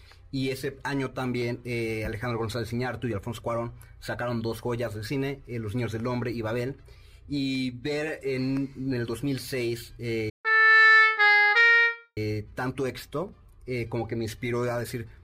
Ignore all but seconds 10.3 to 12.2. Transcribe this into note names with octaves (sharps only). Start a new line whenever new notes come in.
A4
G#4
A#4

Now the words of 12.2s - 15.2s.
tanto éxito, como que me inspiró a decir,